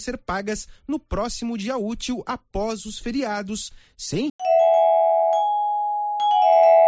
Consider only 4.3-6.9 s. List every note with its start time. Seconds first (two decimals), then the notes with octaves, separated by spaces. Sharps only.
4.40 F#5
4.45 E5
4.59 G#5
4.74 G#5
5.33 G#5
6.20 G#5
6.31 F#5
6.42 E5
6.52 E5
6.63 E5